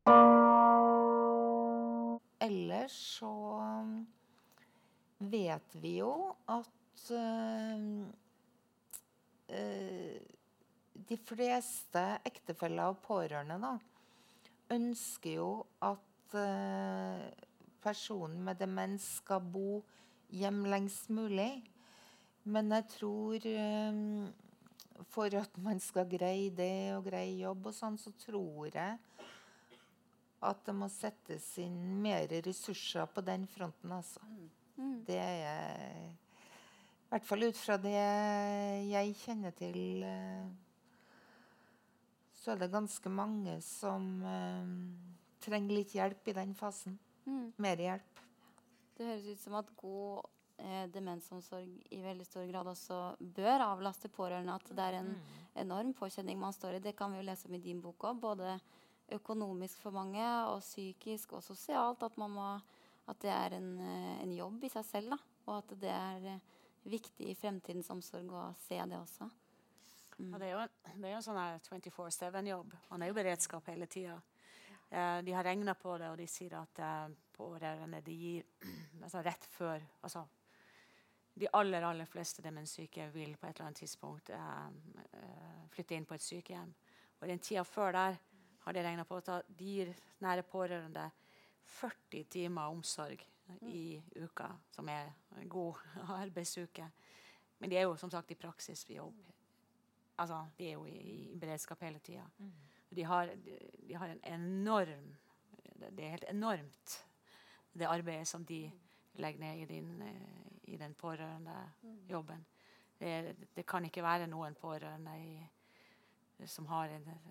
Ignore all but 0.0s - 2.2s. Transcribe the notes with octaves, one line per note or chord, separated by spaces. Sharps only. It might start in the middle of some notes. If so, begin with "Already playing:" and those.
A#3 D5 B5